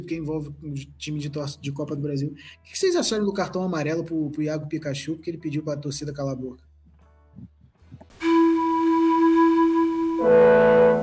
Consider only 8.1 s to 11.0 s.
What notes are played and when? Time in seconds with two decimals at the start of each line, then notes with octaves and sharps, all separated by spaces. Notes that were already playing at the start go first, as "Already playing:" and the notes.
8.22 E4
10.20 E2 A3 B4